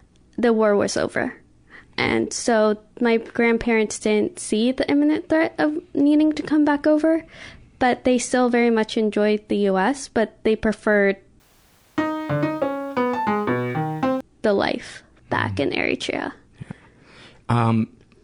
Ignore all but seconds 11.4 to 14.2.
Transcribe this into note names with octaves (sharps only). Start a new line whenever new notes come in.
D#4
D3
D#4
C#4
B3
A5
G#3
B2
D#3
C4